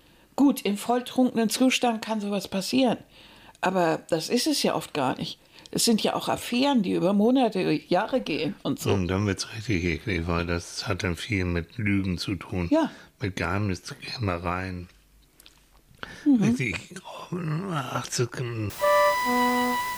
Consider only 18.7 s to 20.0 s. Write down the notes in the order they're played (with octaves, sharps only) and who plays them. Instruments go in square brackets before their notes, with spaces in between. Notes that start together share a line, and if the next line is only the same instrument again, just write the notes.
[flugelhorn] D5 [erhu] B5
[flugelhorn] B3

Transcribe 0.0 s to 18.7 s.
Gut, im volltrunkenen Zustand kann sowas passieren. Aber das ist es ja oft gar nicht. Es sind ja auch Affären, die über Monate, Jahre gehen und so. Und dann wird es richtig eklig, weil das hat dann viel mit Lügen zu tun. Ja. Mit Geheimniskrämereien. Mhm. Wirklich, 80,